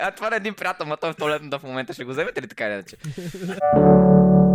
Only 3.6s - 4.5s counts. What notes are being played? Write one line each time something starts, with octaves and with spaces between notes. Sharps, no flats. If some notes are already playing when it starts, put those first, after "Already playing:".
Already playing: D5 F#5
D2 D3 F#3